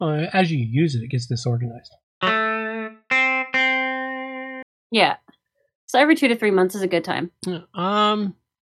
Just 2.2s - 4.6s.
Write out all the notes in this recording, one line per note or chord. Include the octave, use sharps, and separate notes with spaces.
F#3
A3
C4
C4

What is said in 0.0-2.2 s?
Uh, as you use it, it gets disorganized.